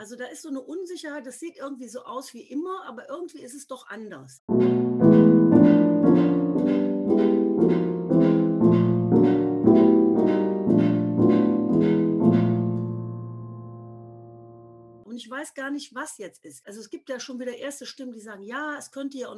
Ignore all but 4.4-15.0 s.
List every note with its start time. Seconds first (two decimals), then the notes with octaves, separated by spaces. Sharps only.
4.49 B2 F#3 A3
5.00 A2 E3 G#3 B3
5.51 A2 F3 A#3 D4
6.03 D3 F3 A#3 C#4
6.54 G3 B3 D4
7.06 G#3 B3 E4 G4
7.57 F3 A#3 D#4 F#4 A4
8.09 E3 G#3 C4 E4
8.60 A#2 F3 A3
9.11 D3 F#3 A#3
9.64 A2 F#3 B3 E4 G4
10.14 G3 A#3 D#4 F#4
10.66 A#2 F3 A3 D4
11.17 A2 F#3 B3 D4 F4
11.68 E3 G#3 B3
12.20 A#2 F3 A3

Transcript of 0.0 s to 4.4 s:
Also da ist so eine Unsicherheit, das sieht irgendwie so aus wie immer, aber irgendwie ist es doch anders.